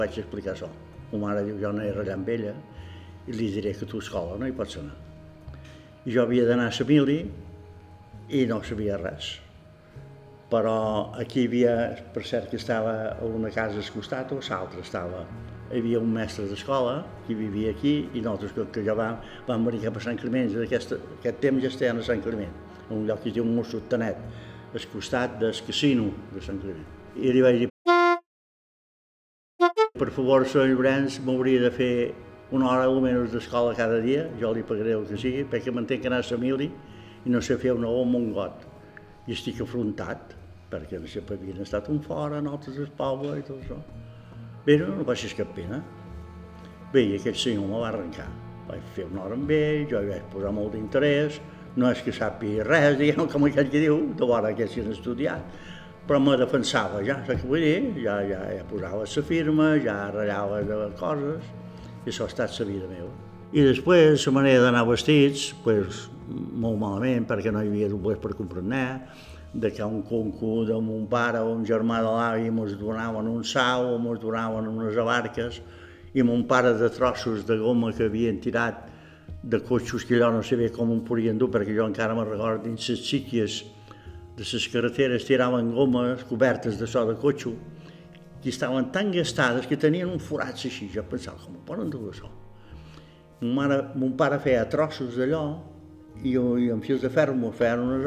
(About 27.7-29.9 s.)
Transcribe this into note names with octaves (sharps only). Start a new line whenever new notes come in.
F4
F4
A4